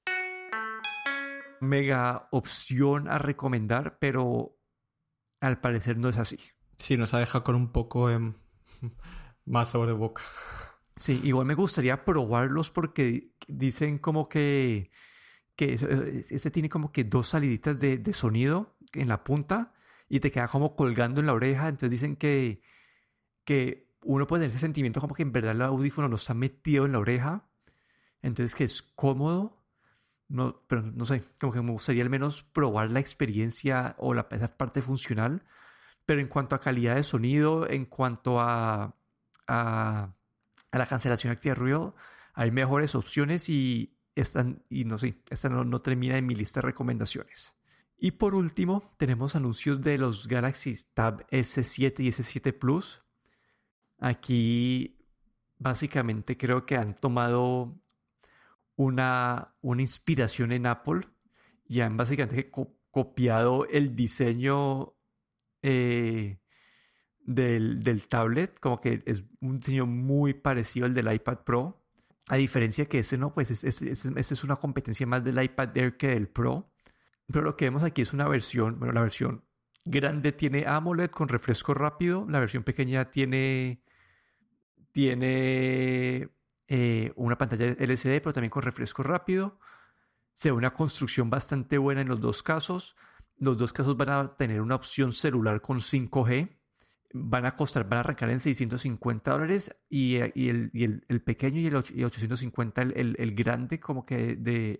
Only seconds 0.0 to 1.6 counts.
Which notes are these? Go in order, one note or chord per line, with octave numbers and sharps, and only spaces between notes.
F#4
A3
G#5
C#4